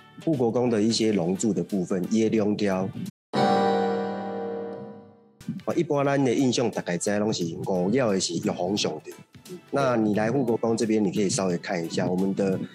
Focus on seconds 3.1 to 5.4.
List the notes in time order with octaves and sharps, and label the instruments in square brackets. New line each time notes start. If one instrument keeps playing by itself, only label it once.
[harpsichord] A#1 G#2 D#3 G3 G4 F#5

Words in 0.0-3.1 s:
护国公的一些龙柱的部分，椰龙雕，